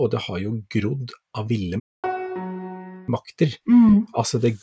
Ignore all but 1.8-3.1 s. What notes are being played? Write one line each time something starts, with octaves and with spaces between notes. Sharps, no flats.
F#4
F#3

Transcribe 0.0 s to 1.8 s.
og det har jo grodd av ville